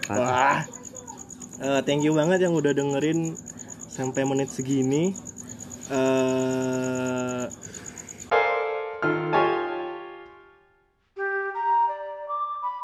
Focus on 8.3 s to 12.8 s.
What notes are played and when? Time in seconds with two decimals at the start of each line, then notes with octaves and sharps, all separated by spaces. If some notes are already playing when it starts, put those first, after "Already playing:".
8.31 A4 A#4 C5 D5 F5 G#5
9.02 D#3 F4 A4 F6
9.33 F4 G4 C#5 D#5 G#5 A5
11.16 G4
11.54 A#5
11.88 D5
12.28 D6
12.62 B5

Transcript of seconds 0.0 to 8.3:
parah. Wah. Eh, thank you banget yang udah dengerin sampai menit segini. Eh